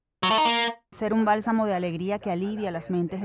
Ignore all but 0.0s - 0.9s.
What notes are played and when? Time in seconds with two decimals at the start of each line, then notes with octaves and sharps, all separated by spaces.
0.23 F#3
0.30 A3
0.38 D#4
0.45 A#3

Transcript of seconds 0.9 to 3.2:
ser un bálsamo de alegría que alivia las mentes